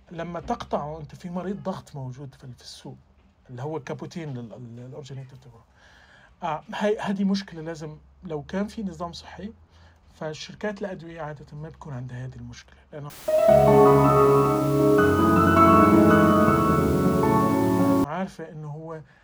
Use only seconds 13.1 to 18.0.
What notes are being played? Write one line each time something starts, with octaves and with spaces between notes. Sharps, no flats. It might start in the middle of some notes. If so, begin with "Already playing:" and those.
D#5
E5
C#2 D#5 F#5
C#3 G#3 A5 C#6
C#2 B5 D#6
C#3 G#3 C#6 E6
D#6
C#3 C#6 E6
G#3 D#4
C#3
G#3 D#4
F#2 D#6 F#6
E3 A3 E4
F#2 E6
F#6
E3 A3 E4 C#6 E6
G#2
E3 A3 D#4
G#2 D#6 F#6
E3 A3 D#4
E2 C#6 E6
C#3 F#3 A3
E2
C#3 F#3 A3
A2 A5 C#6
F#3 C#4
A2
F#3 C#4